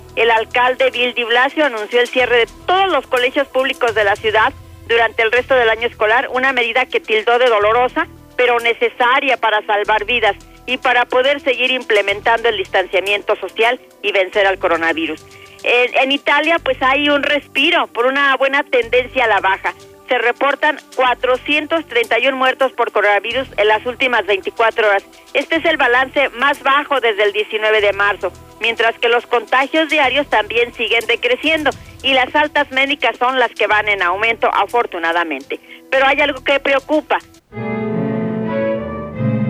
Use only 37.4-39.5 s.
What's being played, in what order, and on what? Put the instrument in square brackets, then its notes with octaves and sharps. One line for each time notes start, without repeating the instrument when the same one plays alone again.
[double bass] B2 A3 [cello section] G3 G#4
[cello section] C#3 F3
E4 B4 C#5
D#2 D5
[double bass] A#2 C#3 [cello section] G#3 A3 C5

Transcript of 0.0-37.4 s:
el alcalde Bill de Blasio anunció el cierre de todos los colegios públicos de la ciudad durante el resto del año escolar, una medida que tildó de dolorosa, pero necesaria para salvar vidas y para poder seguir implementando el distanciamiento social y vencer al coronavirus. En Italia pues hay un respiro por una buena tendencia a la baja se reportan 431 muertos por coronavirus en las últimas 24 horas. Este es el balance más bajo desde el 19 de marzo, mientras que los contagios diarios también siguen decreciendo y las altas médicas son las que van en aumento afortunadamente. Pero hay algo que preocupa.